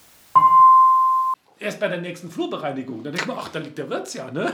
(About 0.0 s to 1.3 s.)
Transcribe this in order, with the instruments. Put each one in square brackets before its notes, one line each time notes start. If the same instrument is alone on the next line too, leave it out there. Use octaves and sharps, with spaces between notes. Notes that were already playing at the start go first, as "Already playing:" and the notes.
[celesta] C6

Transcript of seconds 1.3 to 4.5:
Erst bei der nächsten Flurbereinigung. Dann denke ich mir, ach, da liegt der Wirts ja, ne?